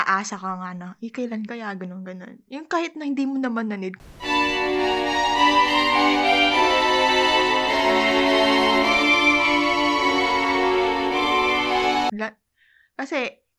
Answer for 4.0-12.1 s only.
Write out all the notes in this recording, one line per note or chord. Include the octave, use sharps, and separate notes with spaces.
A#3 D4 F#4 A5 B5
G#5 A#5
G#5 A#5
B3 D4 G4 A5 B5
A#5 C6
F#5 G#5
F5 G5
C4 D#4 F#4 A4 A5 B5
A3 C#4 F#4 A4 A#5 C6
A#5 C6
D4 F4 A4 C6 D6
B5 C#6
A#3 C#4 F#4 A4
B3 D4 F#4 A4 C6 D6
F#5 G#5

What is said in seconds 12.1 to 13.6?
la- Kasi,